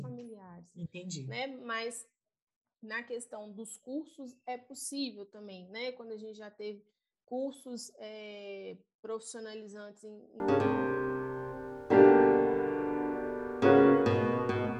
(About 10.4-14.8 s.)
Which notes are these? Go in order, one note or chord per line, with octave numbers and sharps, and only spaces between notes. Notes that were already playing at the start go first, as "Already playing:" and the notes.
Already playing: G3 A#3 D4
C#3
C3
B2 D3 G3 A#3 D4 G4
C#3 A#3 C#4 F#4 B4
B2
B2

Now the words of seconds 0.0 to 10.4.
familiares. Entendi. Né? Mas na questão dos cursos é possível também, né? Quando a gente já teve cursos é, profissionalizantes em,